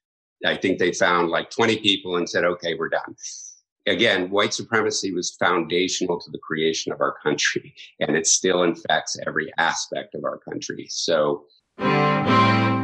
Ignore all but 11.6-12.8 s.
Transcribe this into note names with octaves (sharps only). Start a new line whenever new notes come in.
D3 G3 C4
A2 G3 C4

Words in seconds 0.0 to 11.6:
I think they found like 20 people and said, okay, we're done. Again, white supremacy was foundational to the creation of our country, and it still infects every aspect of our country. So